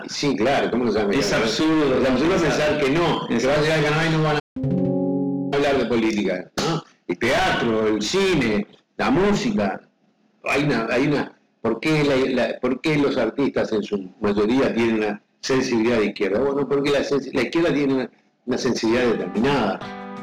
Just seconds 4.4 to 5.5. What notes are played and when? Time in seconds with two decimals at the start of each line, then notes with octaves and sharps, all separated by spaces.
4.56 C4
4.63 C#3
4.71 F#3
4.78 C#4
4.85 C#3